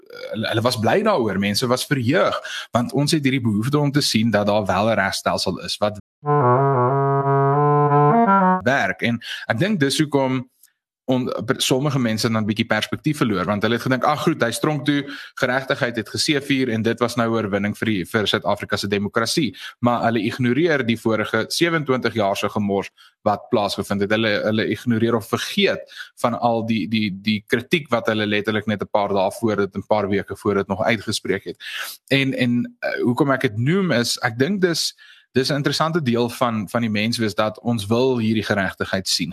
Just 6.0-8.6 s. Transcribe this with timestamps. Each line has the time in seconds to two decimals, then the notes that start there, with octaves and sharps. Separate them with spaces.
6.25 D3
6.42 B2
6.58 C#3
6.75 B2
6.90 C#3
7.23 C#3
7.55 D3
7.89 D3
8.12 A#3
8.27 G3
8.40 F#3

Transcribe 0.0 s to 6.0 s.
hulle was bly daaroor mense was verheug want ons het hierdie behoefte om te sien dat daar wel 'n regstelsel is wat